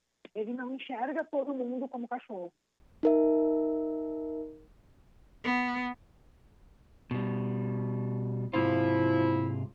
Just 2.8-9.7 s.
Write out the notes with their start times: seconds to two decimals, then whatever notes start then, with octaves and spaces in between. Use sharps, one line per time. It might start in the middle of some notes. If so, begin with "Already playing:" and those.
3.03 D#4 A#4 E5
5.44 B3
7.11 B2 G3
8.54 G#2 C3 F3 E4 F4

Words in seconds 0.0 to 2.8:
Ele não enxerga todo mundo como cachorro.